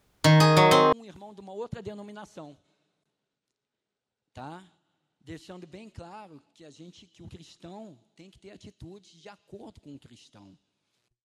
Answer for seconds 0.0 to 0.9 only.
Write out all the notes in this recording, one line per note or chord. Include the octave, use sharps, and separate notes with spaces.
D#3
G#4
F#3
C4